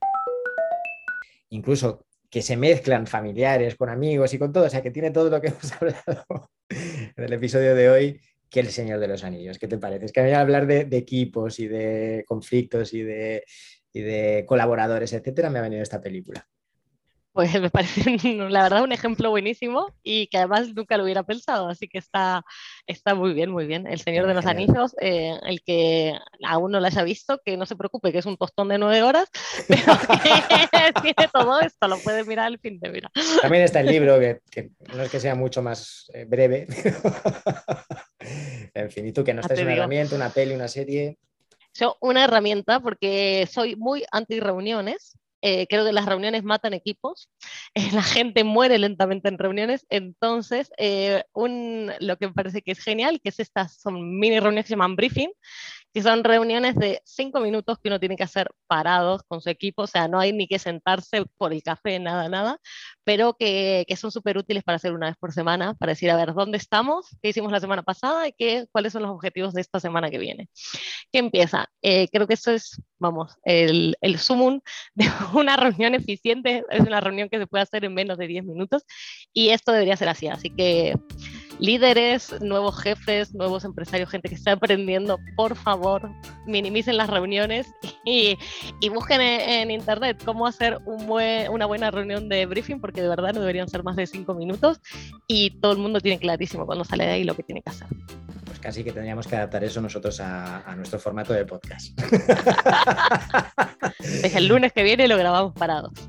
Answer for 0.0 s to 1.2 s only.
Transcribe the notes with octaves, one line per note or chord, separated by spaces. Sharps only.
G5
E6
B4
F#6
E5
F5
E7
F#6